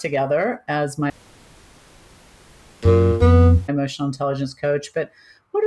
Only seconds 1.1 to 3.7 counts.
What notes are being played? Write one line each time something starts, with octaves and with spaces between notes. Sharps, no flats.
F#2 A#2
F2 B3